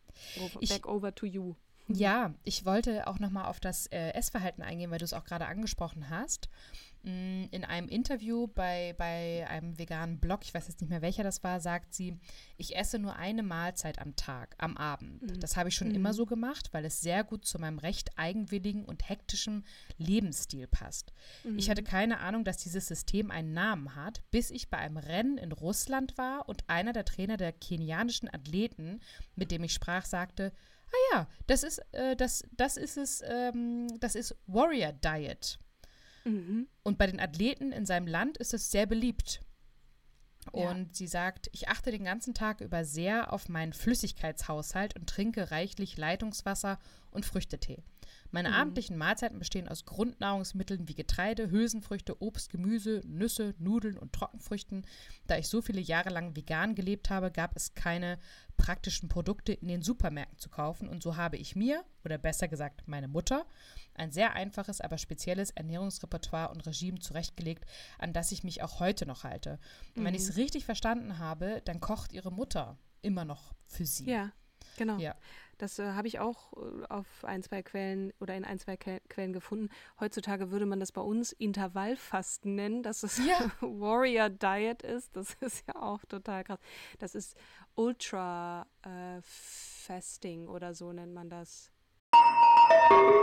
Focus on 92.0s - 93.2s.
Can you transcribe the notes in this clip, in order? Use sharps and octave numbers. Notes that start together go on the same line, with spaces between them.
A#5
A5
A#5
E5
G4
G#4